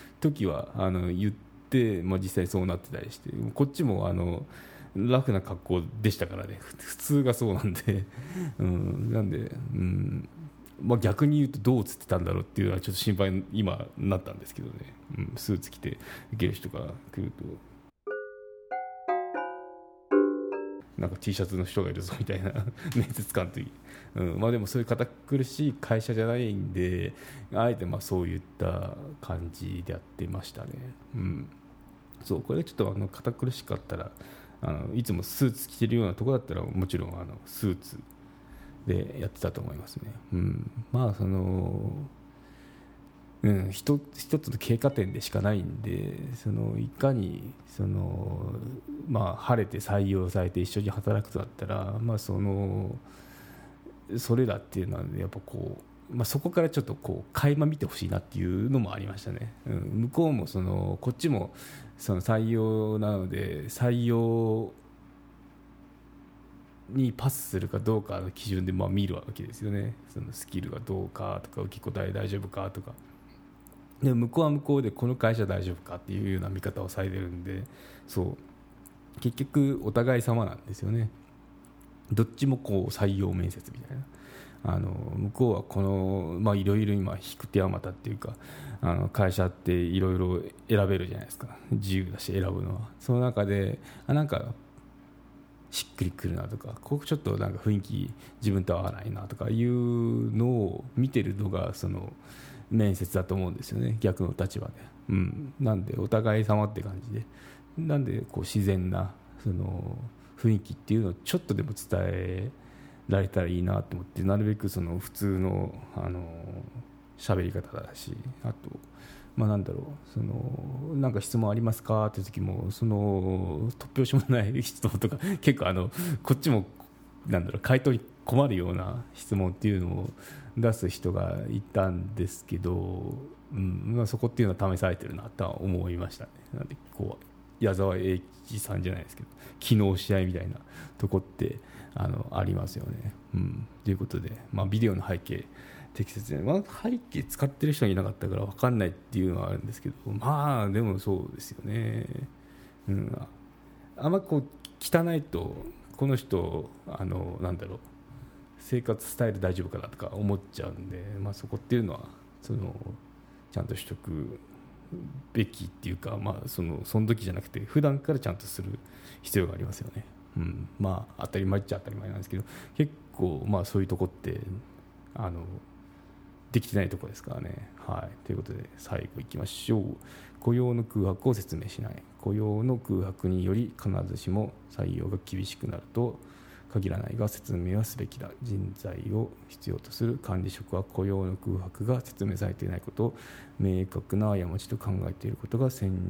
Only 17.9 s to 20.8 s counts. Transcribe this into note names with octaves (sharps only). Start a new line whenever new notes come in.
G#4 C5
C5 F#5 G5
F#4 D5 F5 G5 A#5 D#6
E4 C5 C#5 G#5 B5
D4 F#4 G4 A4 B4 C5
A#4 D5 A#5